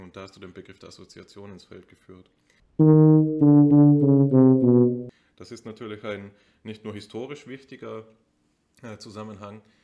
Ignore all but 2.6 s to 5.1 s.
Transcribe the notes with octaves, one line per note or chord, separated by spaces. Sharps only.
D#3
D3
D3
C#3
C3
B2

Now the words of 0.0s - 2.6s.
Und da hast du den Begriff der Assoziation ins Feld geführt.